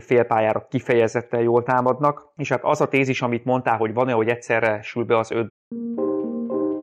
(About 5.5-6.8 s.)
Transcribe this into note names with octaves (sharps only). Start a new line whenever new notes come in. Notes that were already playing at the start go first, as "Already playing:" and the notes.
A#3
D#4 G4 C5
A#3
D#4 G4 C5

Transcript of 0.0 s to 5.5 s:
félpályára kifejezetten jól támadnak. És hát az a tézis, amit mondtál, hogy van-e, hogy egyszerre sül be az öt